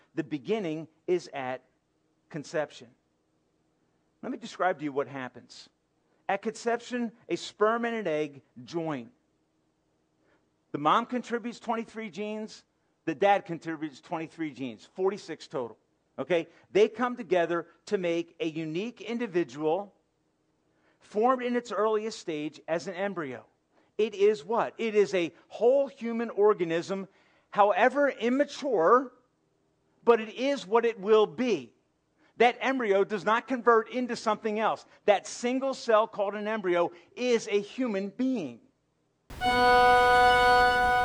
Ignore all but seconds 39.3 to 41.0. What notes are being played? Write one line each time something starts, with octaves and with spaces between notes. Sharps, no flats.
B3 F#5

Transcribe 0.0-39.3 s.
The beginning is at conception. Let me describe to you what happens. At conception, a sperm and an egg join. The mom contributes 23 genes, the dad contributes 23 genes, 46 total. Okay? They come together to make a unique individual formed in its earliest stage as an embryo. It is what? It is a whole human organism, however immature, but it is what it will be. That embryo does not convert into something else. That single cell called an embryo is a human being.